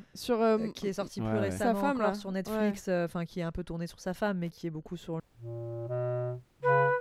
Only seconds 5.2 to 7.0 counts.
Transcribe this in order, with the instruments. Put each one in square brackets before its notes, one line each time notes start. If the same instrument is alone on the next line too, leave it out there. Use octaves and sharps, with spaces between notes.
[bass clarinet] A#2
B2
[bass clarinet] C#3 [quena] B4